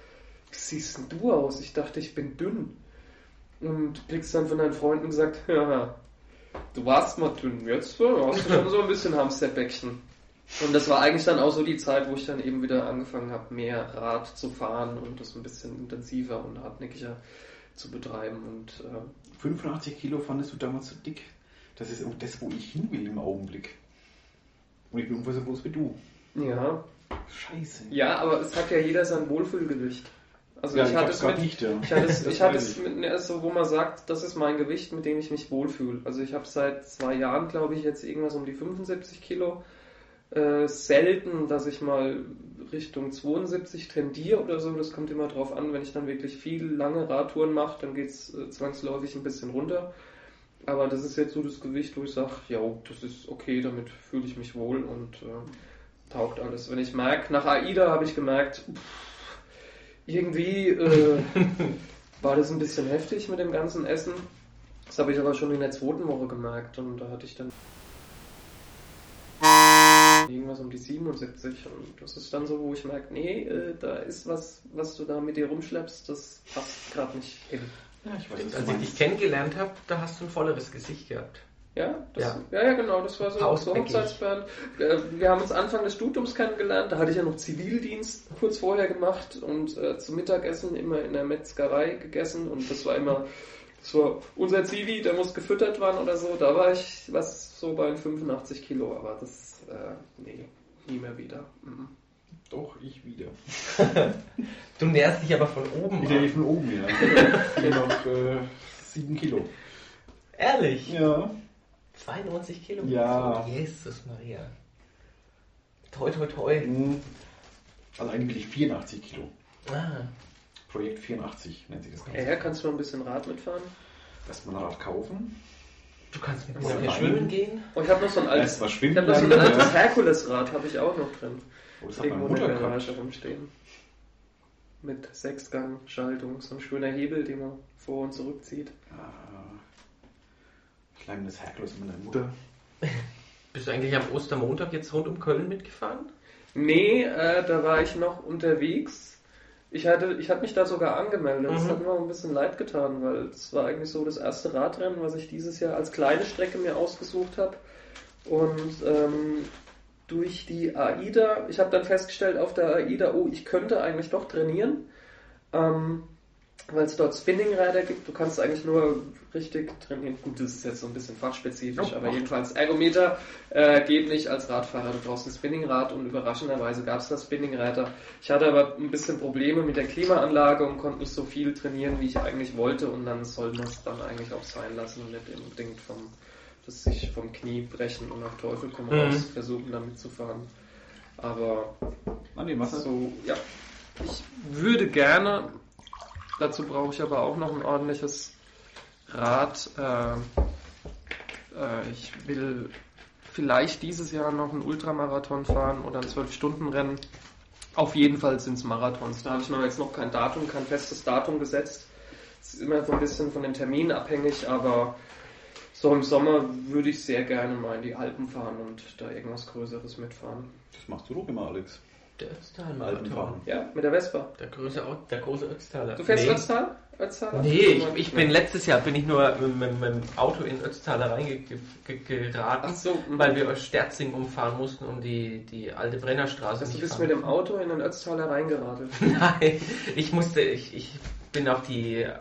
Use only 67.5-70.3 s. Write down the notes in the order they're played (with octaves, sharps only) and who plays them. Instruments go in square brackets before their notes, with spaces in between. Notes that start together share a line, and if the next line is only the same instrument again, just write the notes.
[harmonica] D#3 B5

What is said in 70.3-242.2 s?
irgendwas um die 77 und das ist dann so, wo ich merke, nee, äh, da ist was, was du da mit dir rumschleppst, das passt gerade nicht hin. Ja, ich weiß, Als ich dich kennengelernt habe, da hast du ein volleres Gesicht gehabt. Ja, das, Ja. ja. ja, genau, das war so, so Pausbäckig. Hochzeitsband. Äh, Wir haben uns Anfang des Studiums kennengelernt, da hatte ich ja noch Zivildienst kurz vorher gemacht und äh, zum Mittagessen immer in der Metzgerei gegessen und das war immer, war unser Zivi, der muss gefüttert werden oder so, da war ich was so bei 85 Kilo, aber das, äh, nee, nie mehr wieder. Mhm. Doch, ich wieder. Du näherst dich aber von oben. Ich an. von oben, ja. Ich noch äh, 7 Kilo. Ehrlich? Ja. 92 Kilo? Ja. Jesus Maria. Toi, toi, toi. Mhm. Also eigentlich will ich 84 Kilo. Ah. Projekt 84 nennt sich das Ganze. Herr, kannst du noch ein bisschen Rad mitfahren? Erstmal ein Rad kaufen. Du kannst mit Ja, mir nein. schwimmen gehen? Oh, ich habe noch so ein altes, ich schwimmen habe noch so ein altes ja. Herkulesrad, habe ich auch noch drin. Oh, das hat meine Irgendwo in der Garage rumstehen. Mit Sechsgang-Schaltung. So ein schöner Hebel, den man vor und zurückzieht. Ah, kleines Herkules meiner Mutter. Bist du eigentlich am Ostermontag jetzt rund um Köln mitgefahren? Nee, äh, da war ich noch unterwegs. Ich hatte, ich hatte mich da sogar angemeldet. Das Mhm. hat mir auch ein bisschen leid getan, weil es war eigentlich so das erste Radrennen, was ich dieses Jahr als kleine Strecke mir ausgesucht habe. Und ähm, durch die AIDA, ich habe dann festgestellt auf der AIDA, oh, ich könnte eigentlich doch trainieren. Ähm, weil es dort Spinningräder gibt. Du kannst eigentlich nur richtig trainieren. Gut, das ist jetzt so ein bisschen fachspezifisch, Oh, aber jedenfalls Ergometer äh, geht nicht als Radfahrer. Du brauchst ein Spinningrad und überraschenderweise gab es da Spinningräder. Ich hatte aber ein bisschen Probleme mit der Klimaanlage und konnte nicht so viel trainieren, wie ich eigentlich wollte und dann soll man es dann eigentlich auch sein lassen und nicht unbedingt vom das sich vom Knie brechen und auf Teufel komm Mhm. raus versuchen damit zu fahren. Aber An dem Wasser. so, ja. Ich würde gerne, dazu brauche ich aber auch noch ein ordentliches Rad. Äh, äh, ich will vielleicht dieses Jahr noch einen Ultramarathon fahren oder ein 12-Stunden-Rennen. Auf jeden Fall sind es Marathons. Da habe ich mir jetzt noch kein Datum, kein festes Datum gesetzt. Es ist immer so ein bisschen von den Terminen abhängig, aber so im Sommer würde ich sehr gerne mal in die Alpen fahren und da irgendwas Größeres mitfahren. Das machst du doch immer, Alex. Der Ötztal Im Alpenfahren. Ja, mit der Vespa. Der große, der große Ötztaler. Du fährst nee. Ötztal? Ötztal? Nee, ich, ich bin letztes Jahr bin ich nur mit, mit, mit dem Auto in Ötztaler reingeraten, Ach so, mhm. weil wir aus Sterzing umfahren mussten und die, die alte Brennerstraße Also du bist mit dem Auto in den Ötztaler reingeradelt. Nein, ich musste, ich, ich bin auf die